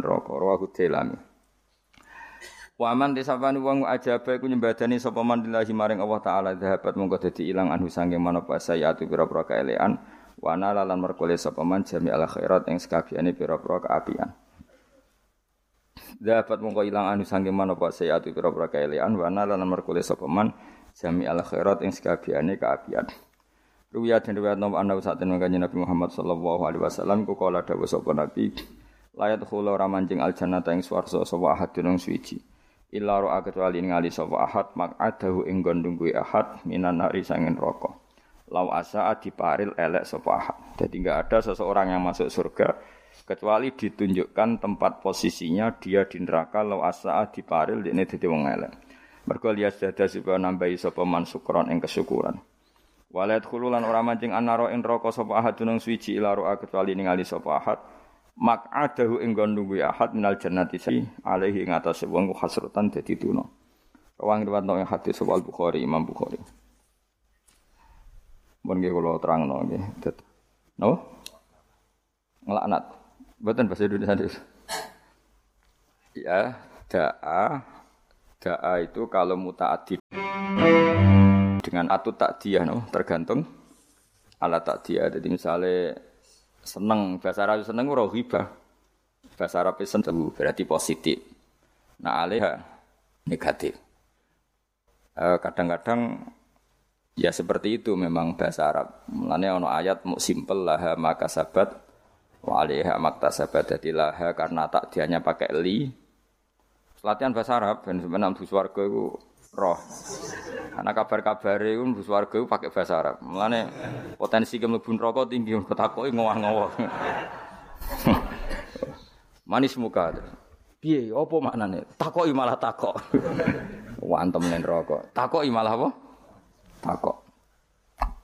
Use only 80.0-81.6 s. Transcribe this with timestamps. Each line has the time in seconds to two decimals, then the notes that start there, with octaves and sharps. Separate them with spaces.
80.12 G3
80.59 E3
80.97 G2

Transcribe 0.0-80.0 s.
neraka. Rawahu Tilami. Waman desapani wong ajaba iku nyembadani sapa man lillahi maring Allah taala dhahabat mongko dadi ilang anhu sange manapa sayatu pira-pira kaelean wa lan merkole sapa man jami al khairat ing sekabiane pira-pira kaapian. Dhahabat mongko ilang anhu sange manapa sayatu pira-pira kaelean wa lan merkole sapa man jami al khairat ing sekabiane kaapian. Ruwiya dan riwayat nomor anda saat ini Nabi Muhammad sallallahu alaihi wasallam ku kala dawuh sapa Nabi layat khula ora al jannata ing swarga sapa ahadun suwiji. Illa ro'a kecuali ngali sapa ahad adahu ing gondung ahad minan nari sangin rokok lau asa diparil elek sapa ahad. Jadi enggak ada seseorang yang masuk surga kecuali ditunjukkan tempat posisinya dia di neraka lau asa diparil ini dadi wong elek mergo lias dada nambahi sapa man sukron ing kesyukuran walat khululan ora mancing anaro ing neraka sapa ahad dunung suci ila ro'a kecuali ningali sapa ahad maq'adahu ing nunggu ahad minal jannati si alaihi ing atase wong hasrutan dadi tuna. Rawang riwayat nang hadis Al Bukhari Imam Bukhari. Mun nggih kula terangno nggih. Ngelaknat. Mboten bahasa Indonesia. Ya, da'a da'a itu kalau mutaati